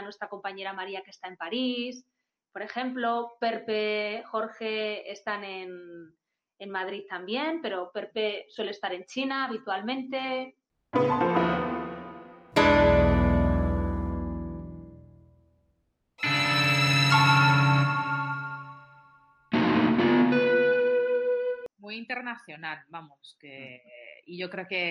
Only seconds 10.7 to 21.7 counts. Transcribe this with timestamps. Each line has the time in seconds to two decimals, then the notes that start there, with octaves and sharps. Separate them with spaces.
10.93 A2 C#3 B3
11.08 B4 A5 C6
11.20 F3 A#3 A4 C5
11.35 D#2 F3 E4 B4 D#6
11.53 B3
12.56 B1 E2 E3 G#3 D4
16.24 C#3 D4 E6
17.10 A5 C#6 F6
19.53 A3 A#3 C4 D#4 F#4
19.98 B3 F4
20.32 B4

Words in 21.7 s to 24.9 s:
Muy internacional, vamos, que y yo creo que